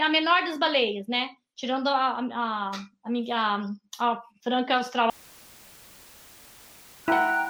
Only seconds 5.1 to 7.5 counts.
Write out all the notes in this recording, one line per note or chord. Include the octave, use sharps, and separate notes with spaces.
E4 F#5 G5 A#5 F#6